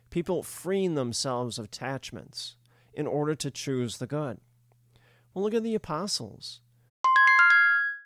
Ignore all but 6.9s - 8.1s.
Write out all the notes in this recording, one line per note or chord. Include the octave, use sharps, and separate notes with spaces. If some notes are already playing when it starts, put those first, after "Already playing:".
C6
G#6
C7
F6
G#6